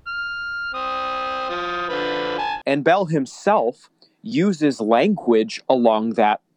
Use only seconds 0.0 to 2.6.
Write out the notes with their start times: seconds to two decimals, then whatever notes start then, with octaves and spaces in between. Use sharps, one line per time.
0.07 F6
0.74 C4 D#6
1.50 F3 D#6
1.89 D3 F3 B4
2.38 G#5 A5